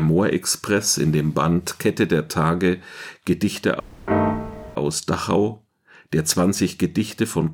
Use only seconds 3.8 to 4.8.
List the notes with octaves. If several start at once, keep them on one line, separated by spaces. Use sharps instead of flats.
G2 D#3 A3 D#4